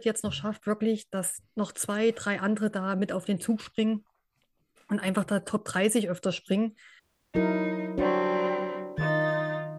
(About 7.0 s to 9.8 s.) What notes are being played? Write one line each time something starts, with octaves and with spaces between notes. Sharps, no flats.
F#3 D#4 E4 A#4
F#3 G3 C4 D4 F#4 C#5
D#3 D#4 F4 A6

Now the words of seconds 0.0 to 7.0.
jetzt noch schafft, wirklich, dass noch zwei, drei andere da mit auf den Zug springen und einfach da Top 30 öfter springen.